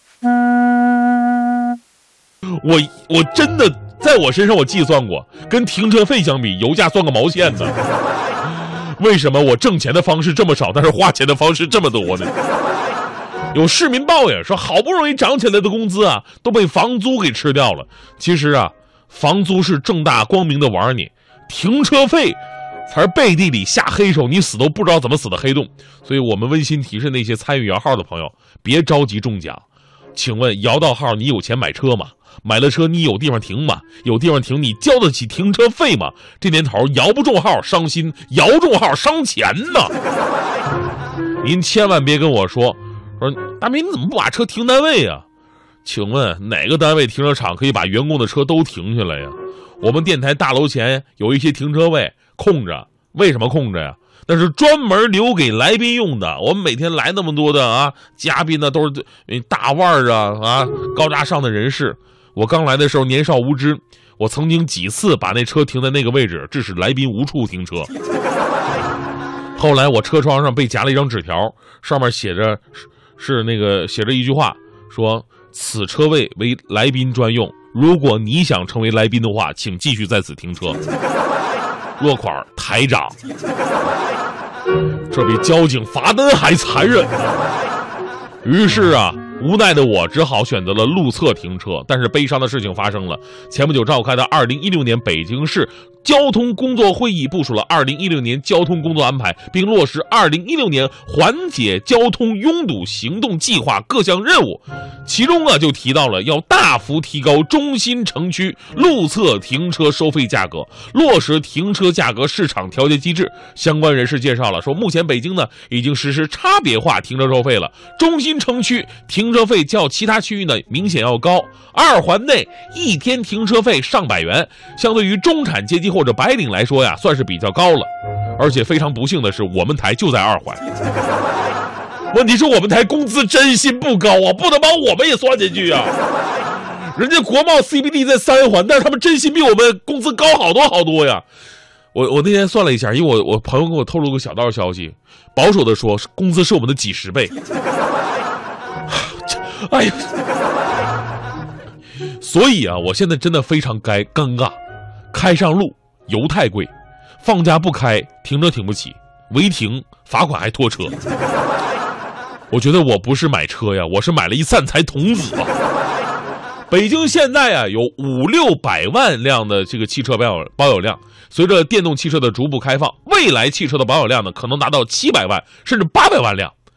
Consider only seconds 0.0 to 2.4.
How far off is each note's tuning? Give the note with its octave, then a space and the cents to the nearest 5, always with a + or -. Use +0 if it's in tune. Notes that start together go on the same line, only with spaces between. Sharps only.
B3 -30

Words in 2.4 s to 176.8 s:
我我真的在我身上我计算过，跟停车费相比，油价算个毛线呢？为什么我挣钱的方式这么少，但是花钱的方式这么多呢？有市民抱怨说：“好不容易涨起来的工资啊，都被房租给吃掉了。”其实啊，房租是正大光明的玩你，停车费才是背地里下黑手，你死都不知道怎么死的黑洞。所以我们温馨提示那些参与摇号的朋友，别着急中奖。请问摇到号，你有钱买车吗？买了车，你有地方停吗？有地方停，你交得起停车费吗？这年头摇不中号伤心，摇中号伤钱呢。您千万别跟我说。大明，你怎么不把车停单位呀？请问哪个单位停车场可以把员工的车都停下来呀？我们电台大楼前有一些停车位空着，为什么空着呀？那是专门留给来宾用的。我们每天来那么多的啊嘉宾呢，都是大腕儿啊啊高大上的人士。我刚来的时候年少无知，我曾经几次把那车停在那个位置，致使来宾无处停车。后来我车窗上被夹了一张纸条，上面写着。是那个写着一句话，说此车位为来宾专用，如果你想成为来宾的话，请继续在此停车。落款台长，这比交警罚单还残忍。于是啊。无奈的我只好选择了路侧停车，但是悲伤的事情发生了。前不久召开的二零一六年北京市交通工作会议部署了二零一六年交通工作安排，并落实二零一六年缓解交通拥堵行动计划各项任务。其中啊，就提到了要大幅提高中心城区路侧停车收费价格，落实停车价格市场调节机制。相关人士介绍了说，目前北京呢已经实施差别化停车收费了，中心城区停。停车费较其他区域呢明显要高，二环内一天停车费上百元，相对于中产阶级或者白领来说呀，算是比较高了。而且非常不幸的是，我们台就在二环。问题是我们台工资真心不高啊，不能把我们也算进去啊。人家国贸 CBD 在三环，但是他们真心比我们工资高好多好多呀。我我那天算了一下，因为我我朋友给我透露个小道消息，保守的说，工资是我们的几十倍。哎呀，所以啊，我现在真的非常该尴尬。开上路油太贵，放假不开停车停不起，违停罚款还拖车。我觉得我不是买车呀，我是买了一散财童子啊。北京现在啊有五六百万辆的这个汽车保有保有量，随着电动汽车的逐步开放，未来汽车的保有量呢可能达到七百万甚至八百万辆。